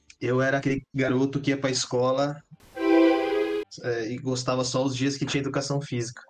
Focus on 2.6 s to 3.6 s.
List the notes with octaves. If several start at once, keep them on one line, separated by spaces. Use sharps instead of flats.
E4 G4 B4 C5 G5 B5
G#4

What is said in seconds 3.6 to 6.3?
é, e gostava só os dias que tinha educação física.